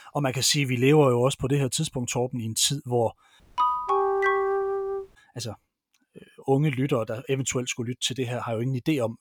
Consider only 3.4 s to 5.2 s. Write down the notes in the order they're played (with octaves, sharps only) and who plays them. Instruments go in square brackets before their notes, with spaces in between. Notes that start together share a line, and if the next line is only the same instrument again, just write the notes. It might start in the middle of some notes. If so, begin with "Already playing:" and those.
[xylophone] B5 D#6
[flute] G4 [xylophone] G5 G#5 C#6
[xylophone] C#6 G6 B6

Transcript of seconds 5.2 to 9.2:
altså, øh, unge lyttere, der eventuelt skulle lytte til det her, har jo ingen idé om,